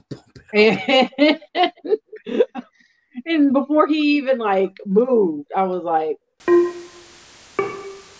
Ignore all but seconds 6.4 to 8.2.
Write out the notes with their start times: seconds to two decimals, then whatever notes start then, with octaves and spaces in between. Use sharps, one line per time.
6.48 F4
7.59 G4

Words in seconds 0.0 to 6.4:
and, and before he even like moved, I was like,